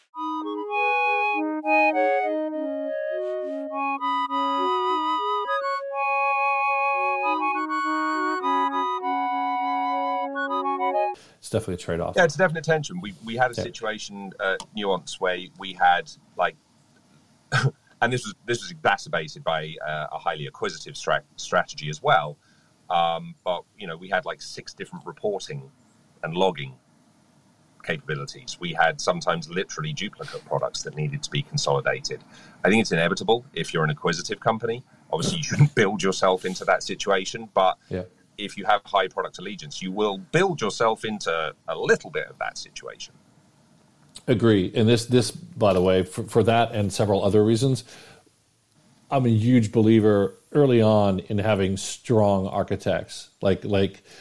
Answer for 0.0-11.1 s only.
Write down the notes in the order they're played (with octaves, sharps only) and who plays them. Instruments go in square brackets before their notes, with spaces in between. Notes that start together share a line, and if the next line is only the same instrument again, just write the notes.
[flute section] D#4 B5 D#6
G#4 C#6
B5
G#5 C#6
B4
G#4
D#4
D#4 D#5 G#5
G#4 C#5 F#5
D#4 D#5
C#4 D#5
C#5
F#4
C#4
C#4 G#5 C#6
C#4 B5 D#6
C#4 B5 D#6
F#4
D#4
G#4
C#5 D#6 G#6
C#6 F#6
C#5
G#5 C#6
C#5
C#5
C#5
F#4
D#4 B5 D#6
G#5 C#6
D#4 C#6 F#6
C#6 F#6
D#4
F#4
C#4 B5 D#6
F#4 B5 D#6
C#4 F#5 B5
C#4
C#4
C#5
C#4
C#6 F#6
F#4 B5 D#6
G#5 C#6
C#5 F#5 B5
D#5 G#5